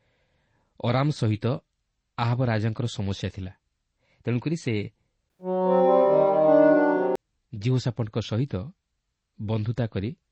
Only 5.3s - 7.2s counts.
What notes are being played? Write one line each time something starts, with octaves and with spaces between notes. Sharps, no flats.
F#3
C4
G3
D#3
D#3
D4
F#3
C3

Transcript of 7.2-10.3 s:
ଜିଓସାପଟ୍ଙ୍କ ସହିତ ବନ୍ଧୁତା କରି